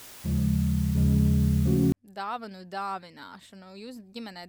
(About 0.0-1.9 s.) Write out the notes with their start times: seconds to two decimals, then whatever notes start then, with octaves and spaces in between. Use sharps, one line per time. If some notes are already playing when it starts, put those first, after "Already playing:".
0.24 D#2 C#3 F3 G#3
0.94 D#2 C#3 F3 G#3
1.64 C#3 F3 A3 C#4 F#4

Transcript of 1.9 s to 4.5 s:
dāvanu dāvināšanu? Jūs ģimenē